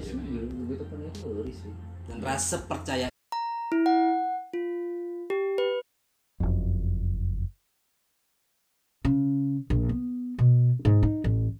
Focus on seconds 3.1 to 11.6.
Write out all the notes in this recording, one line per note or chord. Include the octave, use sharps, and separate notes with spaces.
A#5
E4
F#5
F4
G4
B4
F#1 F2
C#3
A#1
B3
B2
G#2
D#4
A1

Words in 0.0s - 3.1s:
kebijakan sih, ini lebih dan rasa percaya